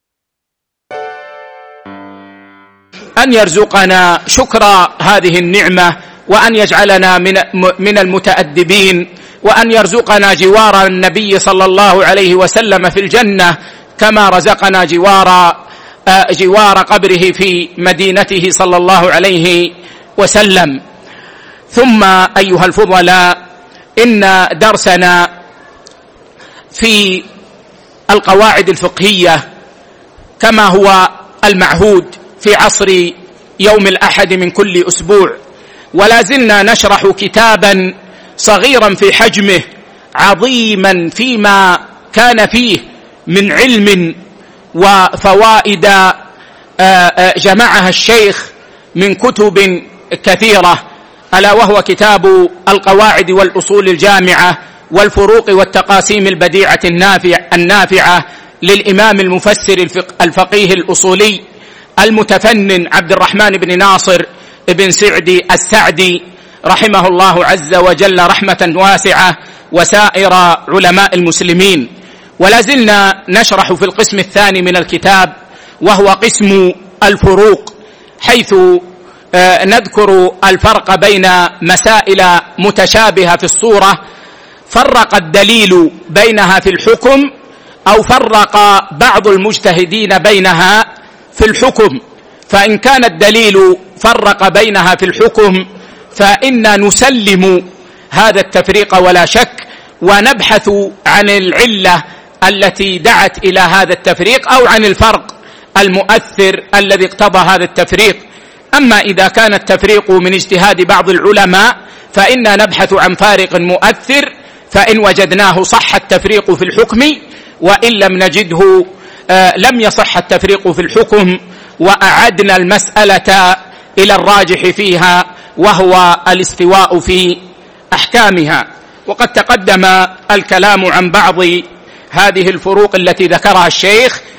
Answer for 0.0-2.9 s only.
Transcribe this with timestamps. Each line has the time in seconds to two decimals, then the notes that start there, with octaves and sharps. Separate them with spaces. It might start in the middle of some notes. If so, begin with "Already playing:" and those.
0.91 A4 C5 D5 F#5
1.85 G2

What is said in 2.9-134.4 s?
أن يرزقنا شكر هذه النعمة وأن يجعلنا من من المتأدبين وأن يرزقنا جوار النبي صلى الله عليه وسلم في الجنة كما رزقنا جوار آه، جوار قبره في مدينته صلى الله عليه وسلم. ثم أيها الفضلاء إن درسنا في القواعد الفقهية كما هو المعهود في عصر يوم الأحد من كل أسبوع. ولا زلنا نشرح كتابا صغيرا في حجمه عظيما فيما كان فيه من علم وفوائد آه، آه، جمعها الشيخ من كتب كثيرة ألا وهو كتاب القواعد والأصول الجامعة. والفروق والتقاسيم البديعة النافعة للإمام المفسر الفقيه الأصولي المتفنن عبد الرحمن بن ناصر بن سعدي السعدي رحمه الله عز وجل رحمة واسعة وسائر علماء المسلمين. ولا زلنا نشرح في القسم الثاني من الكتاب وهو قسم الفروق حيث آه، نذكر الفرق بين مسائل متشابهة في الصورة فرق الدليل بينها في الحكم أو فرق بعض المجتهدين بينها في الحكم. فإن كان الدليل فرق بينها في الحكم فانا نسلم هذا التفريق ولا شك ونبحث عن العلة التي دعت إلى هذا التفريق أو عن الفرق المؤثر الذي اقتضى هذا التفريق. أما إذا كان التفريق من اجتهاد بعض العلماء فإنا نبحث عن فارق مؤثر فإن وجدناه صح التفريق في الحكم وإن لم نجده آه، لم يصح التفريق في الحكم وأعدنا المسألة إلى الراجح فيها وهو الاستواء في أحكامها. وقد تقدم الكلام عن بعض هذه الفروق التي ذكرها الشيخ